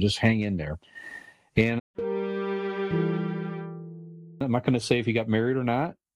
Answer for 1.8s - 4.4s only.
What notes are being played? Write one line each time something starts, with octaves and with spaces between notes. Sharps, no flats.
G3 G4 A#4
E3 F4 A4